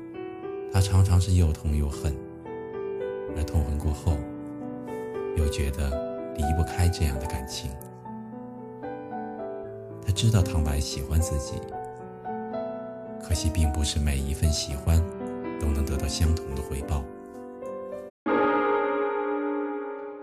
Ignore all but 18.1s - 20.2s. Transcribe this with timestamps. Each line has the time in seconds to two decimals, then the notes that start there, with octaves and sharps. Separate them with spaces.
18.26 C#4 D4 G#4 A#4 C5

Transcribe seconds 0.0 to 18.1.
他常常是又痛又恨，而痛恨过后。又觉得离不开这样的感情。他知道唐白喜欢自己，可惜并不是每一份喜欢都能得到相同的回报。